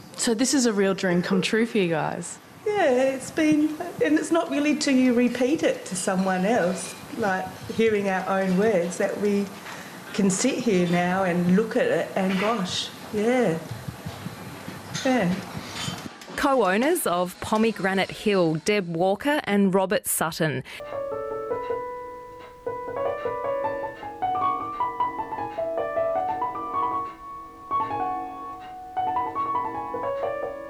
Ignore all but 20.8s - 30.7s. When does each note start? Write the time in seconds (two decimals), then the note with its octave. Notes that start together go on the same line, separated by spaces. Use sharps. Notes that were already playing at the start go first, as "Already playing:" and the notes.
Already playing: D5
20.92 C#5
21.12 A4
21.31 A4
21.51 B4
21.70 B4
22.66 B4
22.88 B4
22.96 C#5
23.05 D5
23.25 B4
23.44 C#5
23.64 A5
23.83 A5
24.03 G#5
24.22 F#5
24.35 D6
24.41 C#6
24.60 D6
24.80 B5
25.00 B5
25.19 A5
25.32 A5
25.38 G#5
25.58 E5
25.77 D5
25.96 E5
26.15 F#5
26.29 A5
26.41 B5
26.55 D6
26.74 C#6
26.83 B5
26.91 C#6
27.71 C#6
27.80 A5
27.90 G#5
28.00 F#5
28.97 F#5
29.07 A5
29.16 B5
29.26 A5
29.35 C#6
29.46 C#6
29.55 B5
29.65 A5
29.75 G#5
29.94 B4
30.03 C#5
30.23 D5
30.43 D5